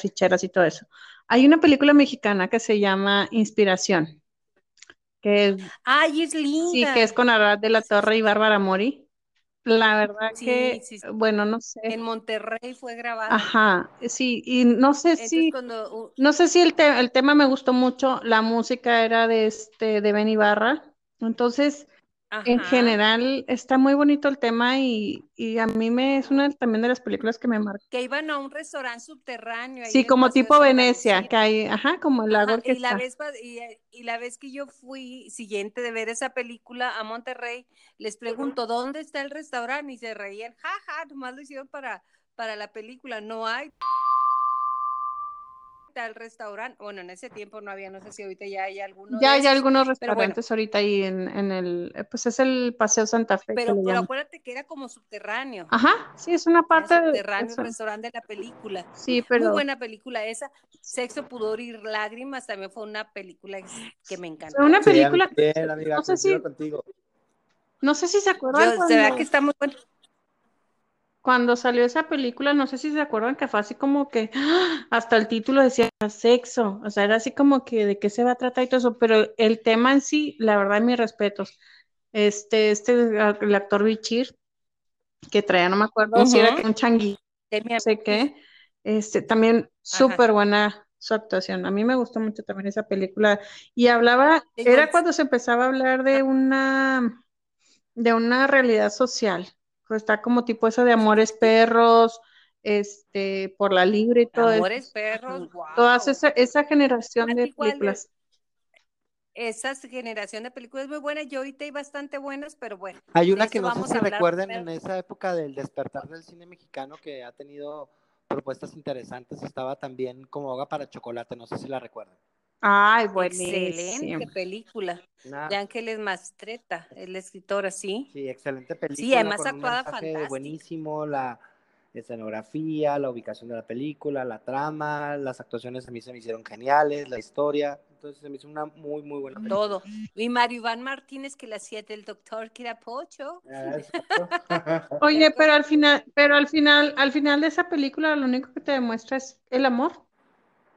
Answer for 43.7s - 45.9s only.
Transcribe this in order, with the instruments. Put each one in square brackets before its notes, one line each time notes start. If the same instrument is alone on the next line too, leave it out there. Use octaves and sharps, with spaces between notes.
[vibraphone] C6 D6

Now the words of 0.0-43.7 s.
ficheras y todo eso. Hay una película mexicana que se llama Inspiración. Que es, Ay, es linda. Sí, que es con Arad de la Torre y Bárbara Mori. La verdad que, bueno, no sé. En Monterrey fue grabada. Ajá, sí, y no sé si, no sé si el, el tema me gustó mucho, la música era de este, de Ben Ibarra, entonces, en general está muy bonito el tema y, a mí me es una también de las películas que me marca. Que iban a un restaurante subterráneo. Sí, como tipo Venecia, que hay, ajá, como el lago que y La vez, y, la vez que yo fui siguiente de ver esa película a Monterrey, les pregunto, ¿dónde está el restaurante? Y se reían, jaja, nomás lo hicieron para para la película. No hay